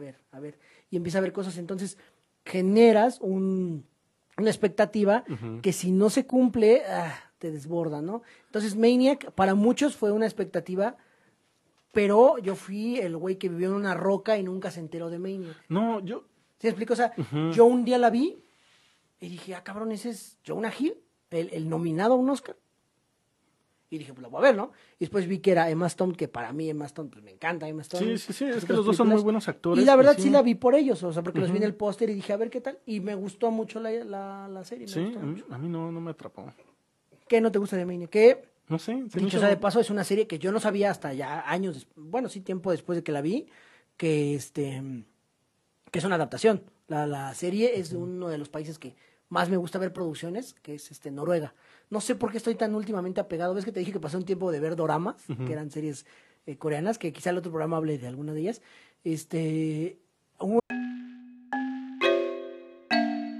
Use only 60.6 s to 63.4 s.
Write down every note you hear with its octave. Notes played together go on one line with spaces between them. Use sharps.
B3
C4
F4 G4 C5 C#5 E5
A#3 D4 E5 F5